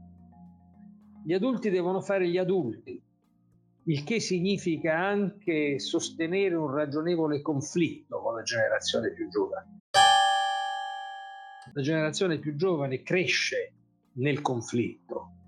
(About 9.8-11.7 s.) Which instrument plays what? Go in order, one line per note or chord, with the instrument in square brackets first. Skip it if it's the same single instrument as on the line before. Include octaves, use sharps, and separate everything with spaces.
[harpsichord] D5 G5 G#5